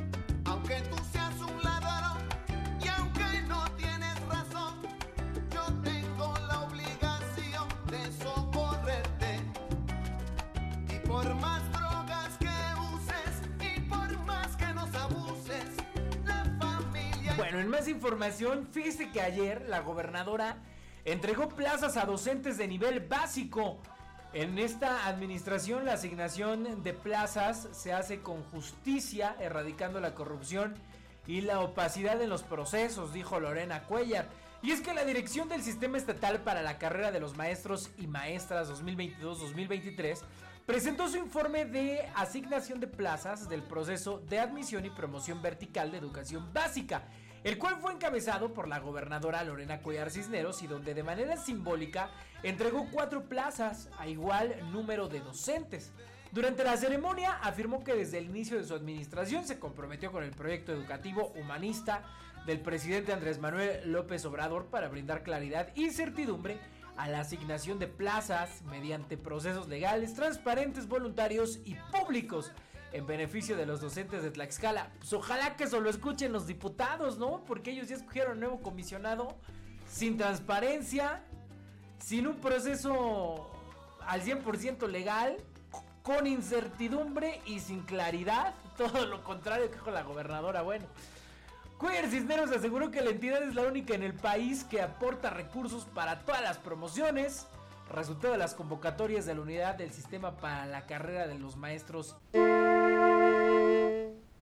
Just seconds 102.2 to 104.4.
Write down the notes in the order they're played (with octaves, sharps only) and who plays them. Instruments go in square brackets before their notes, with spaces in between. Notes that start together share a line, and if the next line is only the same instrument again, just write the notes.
[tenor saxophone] A3 [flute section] F4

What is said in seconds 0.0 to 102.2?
aunque tú En más información, fíjese que ayer la gobernadora entregó plazas a docentes de nivel básico. En esta administración la asignación de plazas se hace con justicia, erradicando la corrupción y la opacidad en los procesos, dijo Lorena Cuellar. Y es que la dirección del Sistema Estatal para la Carrera de los Maestros y Maestras 2022-2023 presentó su informe de asignación de plazas del proceso de admisión y promoción vertical de educación básica el cual fue encabezado por la gobernadora Lorena Cuellar Cisneros y donde de manera simbólica entregó cuatro plazas a igual número de docentes. Durante la ceremonia afirmó que desde el inicio de su administración se comprometió con el proyecto educativo humanista del presidente Andrés Manuel López Obrador para brindar claridad y certidumbre a la asignación de plazas mediante procesos legales, transparentes, voluntarios y públicos en beneficio de los docentes de Tlaxcala. Pues ojalá que eso lo escuchen los diputados, ¿no? Porque ellos ya escogieron un nuevo comisionado sin transparencia, sin un proceso al 100% legal, con incertidumbre y sin claridad. Todo lo contrario que dijo la gobernadora. Bueno. Cuyer Cisneros aseguró que la entidad es la única en el país que aporta recursos para todas las promociones, resultado de las convocatorias de la unidad del sistema para la carrera de los maestros